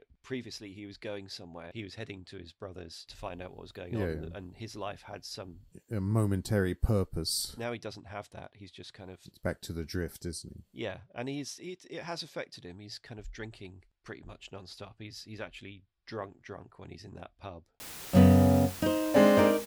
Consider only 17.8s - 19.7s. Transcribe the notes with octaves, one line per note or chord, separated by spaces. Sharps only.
F#2 C#3 B3
D#4 C5
G#3 C4 D4
D#4 A#4 D5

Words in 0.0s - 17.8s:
Previously, he was going somewhere. He was heading to his brother's to find out what was going Yeah, on, yeah. and his life had some. A momentary purpose. Now he doesn't have that. He's just kind of It's back to the drift, isn't he? yeah, and he's it, it has affected him. He's kind of drinking pretty much non-stop. He's he's actually drunk, drunk when he's in that pub,